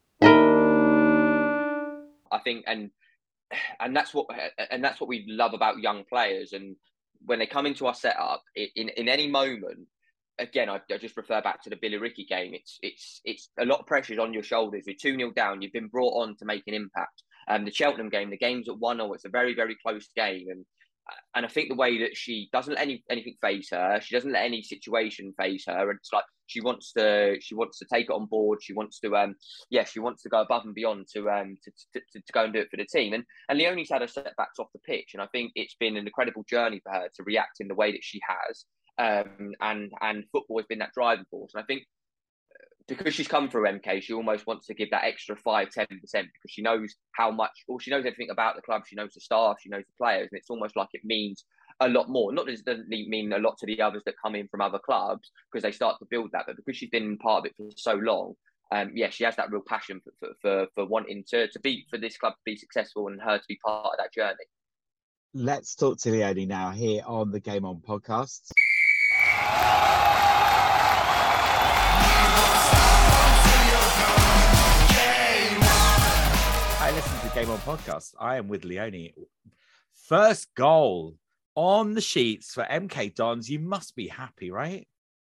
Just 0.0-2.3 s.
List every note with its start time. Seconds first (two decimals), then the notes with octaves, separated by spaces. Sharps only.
0.22 D#2 D4 D#4 A#4 D#5 E5 A#5 B5